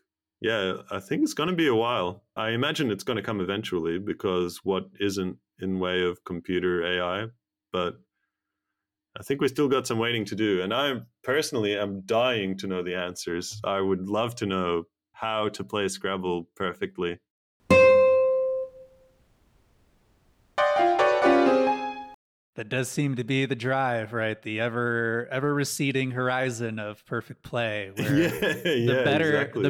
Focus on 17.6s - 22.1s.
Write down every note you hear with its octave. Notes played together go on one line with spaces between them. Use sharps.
C5
D5 D#5 F#5 G5 C6
E4 F4 F5 G5
F#4 A4 B4 C#5 D5 G5
C#4 F4 G4 B4 D5 F#5
C4 G#4
G#5